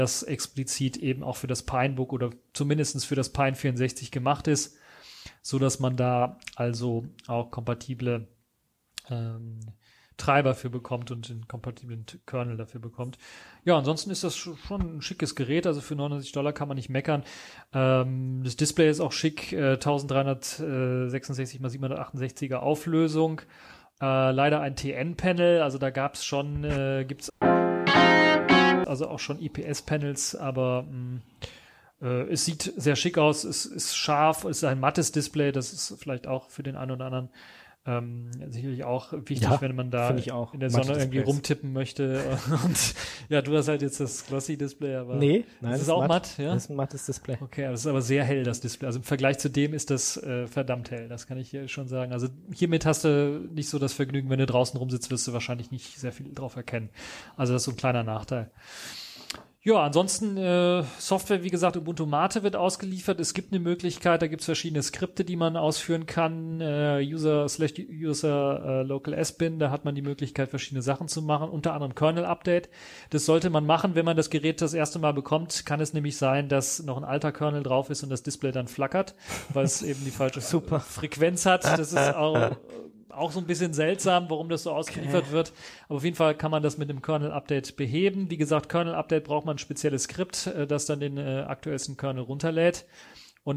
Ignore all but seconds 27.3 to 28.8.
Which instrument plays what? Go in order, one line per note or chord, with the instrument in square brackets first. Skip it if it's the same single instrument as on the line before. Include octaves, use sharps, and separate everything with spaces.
[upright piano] F3 G#3 C4 F4
[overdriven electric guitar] C#4
[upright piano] F3 G#3 C4 F4 [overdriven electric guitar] D#4
[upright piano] F#3 C4 F4 [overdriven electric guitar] C#4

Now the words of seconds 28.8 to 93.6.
also auch schon IPS-Panels, aber mh, äh, es sieht sehr schick aus, es ist scharf, es ist ein mattes Display, das ist vielleicht auch für den einen oder anderen ähm, sicherlich auch wichtig, Ja, wenn man da in der Sonne irgendwie rumtippen möchte. Und ja, du hast halt jetzt das Glossy-Display, aber Nee, nein. das ist auch matt, ja? Das ist ein mattes Display. Okay, aber das ist aber sehr hell, das Display. Also im Vergleich zu dem ist das äh, verdammt hell, das kann ich hier schon sagen. Also hiermit hast du nicht so das Vergnügen, wenn du draußen rumsitzt, wirst du wahrscheinlich nicht sehr viel drauf erkennen. Also das ist so ein kleiner Nachteil. Ja, ansonsten äh, Software, wie gesagt, Ubuntu Mate wird ausgeliefert. Es gibt eine Möglichkeit, da gibt es verschiedene Skripte, die man ausführen kann. Äh, User slash User äh, Local S-Bin, da hat man die Möglichkeit, verschiedene Sachen zu machen, unter anderem Kernel-Update. Das sollte man machen, wenn man das Gerät das erste Mal bekommt. Kann es nämlich sein, dass noch ein alter Kernel drauf ist und das Display dann flackert, weil es eben die falsche. Frequenz hat. Das ist auch auch so ein bisschen seltsam, warum das so ausgeliefert wird. Aber auf jeden Fall kann man das mit dem Kernel-Update beheben. Wie gesagt, Kernel-Update braucht man ein spezielles Skript, äh, das dann den äh, aktuellsten Kernel runterlädt. Und